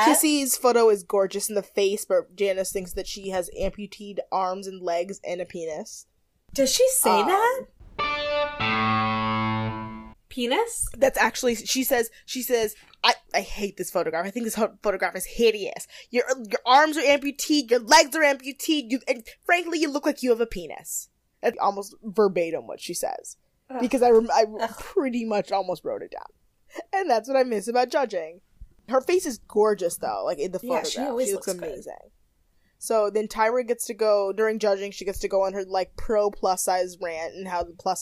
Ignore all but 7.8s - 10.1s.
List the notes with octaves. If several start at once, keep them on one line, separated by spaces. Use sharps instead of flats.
D4 D5
A2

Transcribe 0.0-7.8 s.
Kissy's photo is gorgeous in the face, but Janice thinks that she has amputated arms and legs and a penis. Does she say Um, that?